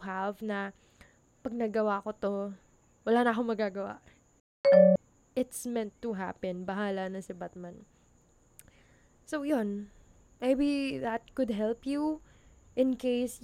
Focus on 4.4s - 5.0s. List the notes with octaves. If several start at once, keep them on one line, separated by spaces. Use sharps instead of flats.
C#5
F#3 D5